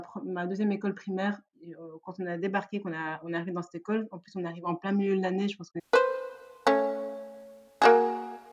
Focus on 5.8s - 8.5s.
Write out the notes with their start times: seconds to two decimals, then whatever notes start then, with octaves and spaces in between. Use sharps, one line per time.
5.93 B4 C5
6.67 A3 C#4
7.82 A#3 F#4 G#4